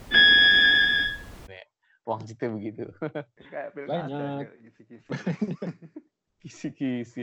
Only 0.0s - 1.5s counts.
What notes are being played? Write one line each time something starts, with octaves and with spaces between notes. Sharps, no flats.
G#6 A6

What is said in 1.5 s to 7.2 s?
Teh. Wangsitnya begitu. Kayak Banyak. kayak kisi-kisi. kisi-kisi